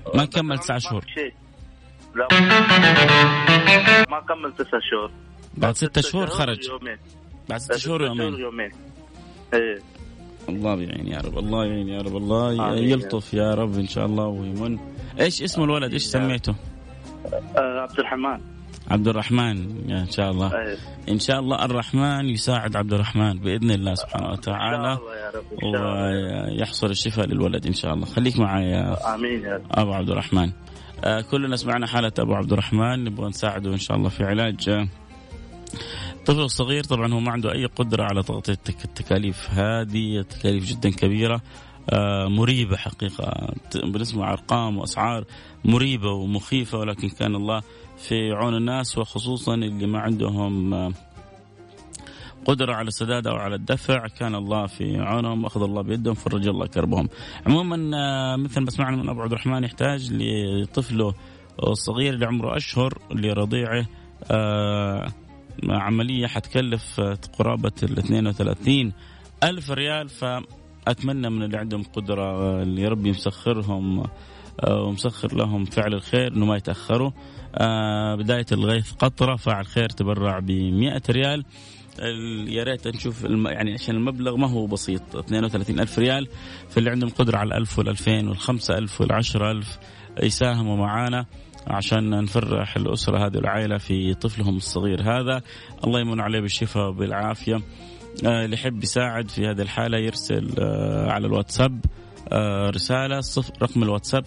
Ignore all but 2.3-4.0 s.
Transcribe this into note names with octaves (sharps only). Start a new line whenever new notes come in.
F#3
A3
F#3
E3
D3
D3
E3
G3
A3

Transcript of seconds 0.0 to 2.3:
ما كمل تسع شهور. لا